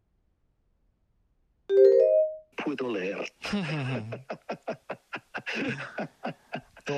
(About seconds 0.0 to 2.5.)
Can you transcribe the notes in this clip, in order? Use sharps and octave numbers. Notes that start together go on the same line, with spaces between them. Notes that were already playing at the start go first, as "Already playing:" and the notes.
G4
C5
A#4
C5
D#5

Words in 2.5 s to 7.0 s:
puedo leer. Tu